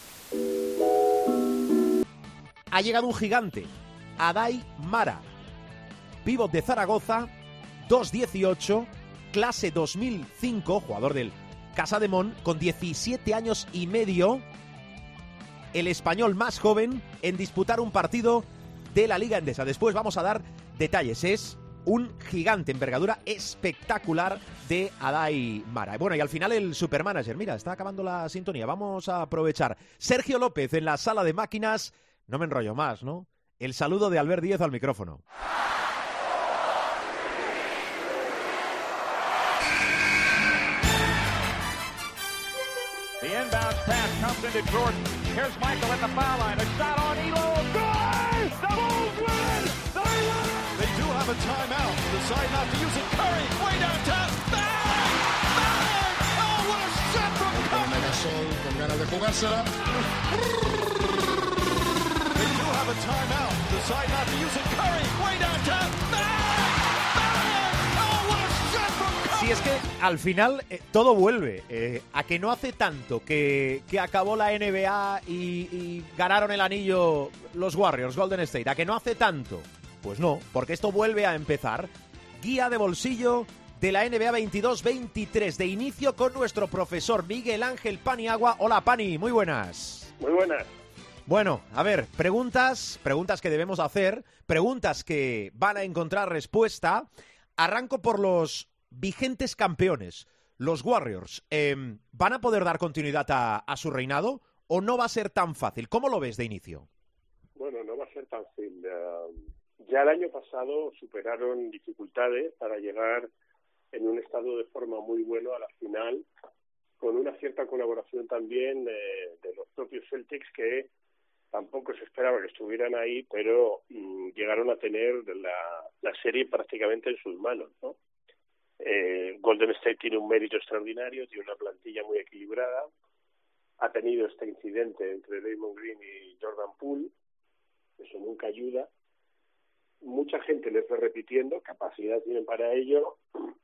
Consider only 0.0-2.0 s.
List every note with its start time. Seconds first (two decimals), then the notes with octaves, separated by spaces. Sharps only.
0.32 A#3 D#4 G4 B4
0.78 E4 G#4 B4 D#5 F#5
1.23 B3 D#4 G4
1.69 A#3 D#4 F#4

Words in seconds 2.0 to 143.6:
ha llegado un gigante, Adai Mara, pívot de Zaragoza, 2'18, clase 2005, jugador del Casa de Mon, con 17 años y medio, el español más joven en disputar un partido de la Liga Endesa. Después vamos a dar detalles. Es un gigante envergadura espectacular de Adai Mara. Bueno, y al final el supermanager. Mira, está acabando la sintonía. Vamos a aprovechar. Sergio López en la sala de máquinas. No me enrollo más, ¿no? El saludo de Albert Díez al micrófono. Here's Michael at the foul line. A shot on Elo. A timeout. Decide not to use it. Curry, way downtown. Bang! Bang! Oh, what a shot from Curry! Gasol con ganas de jugársela. They do have a timeout. Decide not to use it. Curry, way downtown. Bang! Bang! Oh, what a shot from Curry! Si es que al final eh, todo vuelve. Eh, a que no hace tanto que, que acabó la NBA y, y ganaron el anillo los Warriors, Golden State. A que no hace tanto. Pues no, porque esto vuelve a empezar. Guía de bolsillo de la NBA 22-23. De inicio con nuestro profesor Miguel Ángel Paniagua. Hola Pani, muy buenas. Muy buenas. Bueno, a ver, preguntas, preguntas que debemos hacer, preguntas que van a encontrar respuesta. Arranco por los vigentes campeones, los Warriors. Eh, ¿Van a poder dar continuidad a, a, su reinado o no va a ser tan fácil? ¿Cómo lo ves de inicio? Bueno, no va a ser tan fácil. Uh, ya el año pasado superaron dificultades para llegar en un estado de forma muy bueno a la final, con una cierta colaboración también de los propios Celtics que tampoco se esperaba que estuvieran ahí, pero mmm, llegaron a tener la, serie prácticamente en sus manos, ¿no? Eh, Golden State tiene un mérito extraordinario, tiene una plantilla muy equilibrada, ha tenido este incidente entre Raymond Green y Jordan Poole, eso nunca ayuda. Mucha gente les va repitiendo, capacidad tienen para ello,